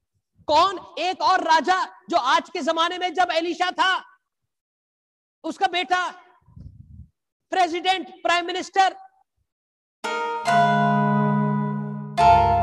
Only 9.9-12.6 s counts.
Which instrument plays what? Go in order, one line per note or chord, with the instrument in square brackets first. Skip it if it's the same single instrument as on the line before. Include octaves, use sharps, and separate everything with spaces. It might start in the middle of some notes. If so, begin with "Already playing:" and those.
[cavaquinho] D#4 A#4
[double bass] D3 G#3 [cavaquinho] B4 F5 C6
[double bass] C#2 G2 [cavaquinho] F4 A4 A#4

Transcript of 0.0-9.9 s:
कौन? एक और राजा जो आज के जमाने में जब एलिशा था। उसका बेटा president, prime minister,